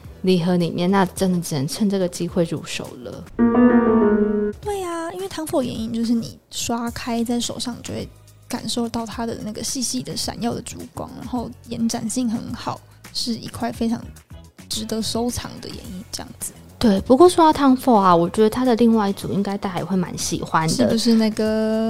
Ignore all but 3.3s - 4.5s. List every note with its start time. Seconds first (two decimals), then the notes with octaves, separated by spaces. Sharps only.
3.39 A#3
3.54 B3
3.70 A#3
3.86 A3
4.01 G#3